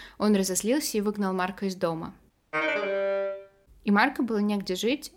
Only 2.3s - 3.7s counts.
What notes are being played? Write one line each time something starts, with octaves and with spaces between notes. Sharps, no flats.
D#3
D#4
D4
G#3
G3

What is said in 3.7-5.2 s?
И Марка было негде жить.